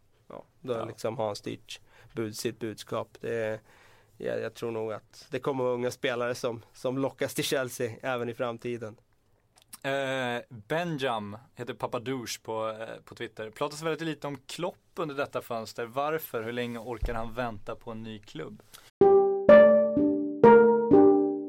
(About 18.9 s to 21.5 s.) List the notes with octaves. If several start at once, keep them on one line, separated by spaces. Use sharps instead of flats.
G4
A3 D5
D4 G4
A3 A#4
D4 G4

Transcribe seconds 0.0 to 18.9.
Ja, då Ja. liksom har han styrt bud, sitt budskap. Det, jag, jag tror nog att det kommer unga spelare som, som lockas till Chelsea även i framtiden. Eh, Benjam heter Papadouche på, eh, på Twitter. Pratas väldigt lite om Klopp under detta fönster. Varför? Hur länge orkar han vänta på en ny klubb?